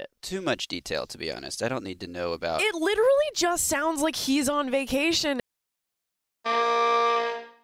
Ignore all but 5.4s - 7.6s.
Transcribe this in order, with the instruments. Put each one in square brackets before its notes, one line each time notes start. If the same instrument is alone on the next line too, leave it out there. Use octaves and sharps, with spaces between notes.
[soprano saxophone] A#3 [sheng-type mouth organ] D6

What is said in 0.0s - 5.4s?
it Too much detail, to be honest. I don't need to know about. it literally just sounds like he's on vacation